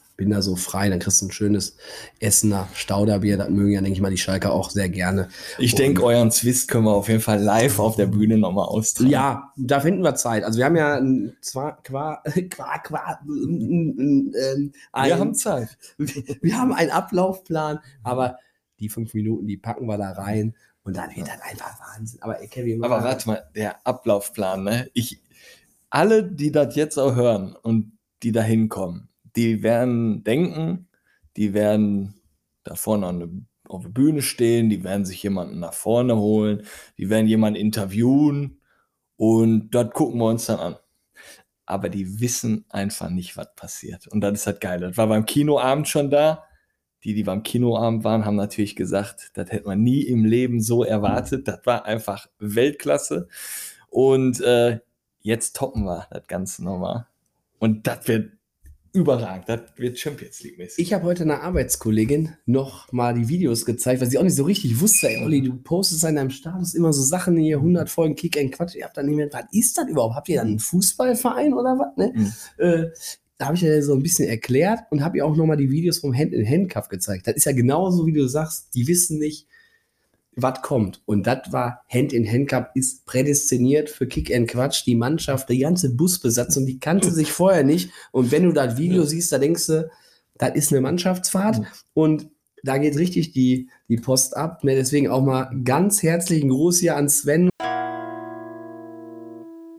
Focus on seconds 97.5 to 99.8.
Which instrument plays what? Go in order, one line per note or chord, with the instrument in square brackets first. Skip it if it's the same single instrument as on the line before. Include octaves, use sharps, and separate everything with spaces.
[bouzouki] A#2 F5 F#5 [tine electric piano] E4 G#6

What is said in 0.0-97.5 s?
bin da so frei. Dann kriegst du ein schönes Essener Stauderbier. Das mögen ja, denke ich mal, die Schalke auch sehr gerne. Ich denke, euren Zwist können wir auf jeden Fall live auf der Bühne nochmal austragen. Ja, da finden wir Zeit. Also wir haben ja ein- zwar qua, qua, qua, ähm, wir ein- haben Zeit. wir haben einen Ablaufplan, aber die fünf Minuten, die packen wir da rein und dann wird das einfach Wahnsinn. Aber ey, Kevin, Aber warte mal, der Ablaufplan, ne? Ich, alle, die das jetzt auch hören und die da hinkommen, die werden denken, die werden da vorne an der, auf der Bühne stehen, die werden sich jemanden nach vorne holen, die werden jemanden interviewen und dort gucken wir uns dann an. Aber die wissen einfach nicht, was passiert. Und das ist halt geil. Das war beim Kinoabend schon da. Die, die beim Kinoabend waren, haben natürlich gesagt, das hätte man nie im Leben so erwartet. Das war einfach Weltklasse. Und äh, jetzt toppen wir das Ganze nochmal. Und das wird überragend. Das wird Champions League-mäßig. Ich habe heute einer Arbeitskollegin noch mal die Videos gezeigt, weil sie auch nicht so richtig wusste, ey, Olli, du postest in deinem Status immer so Sachen hier, 100 Folgen Kick and Quatsch. Ihr habt dann nicht mehr, was ist das überhaupt? Habt ihr dann einen Fußballverein oder was? Ne? Mhm. Äh, da habe ich ja so ein bisschen erklärt und habe ihr auch noch mal die Videos vom Hand-in-Hand-Cup gezeigt. Das ist ja genauso, wie du sagst, die wissen nicht, was kommt. Und das war Hand-in-Hand-Cup, ist prädestiniert für Kick and Quatsch. Die Mannschaft, die ganze Busbesatzung, die kannte sich vorher nicht. Und wenn du das Video siehst, da denkst du, das ist eine Mannschaftsfahrt. Und da geht richtig die, die Post ab. Deswegen auch mal ganz herzlichen Gruß hier an Sven